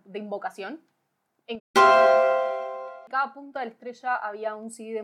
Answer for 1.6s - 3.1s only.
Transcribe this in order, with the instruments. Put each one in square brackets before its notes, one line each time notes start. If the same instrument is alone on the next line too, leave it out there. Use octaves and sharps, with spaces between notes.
[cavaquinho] G4 C5 E5 F5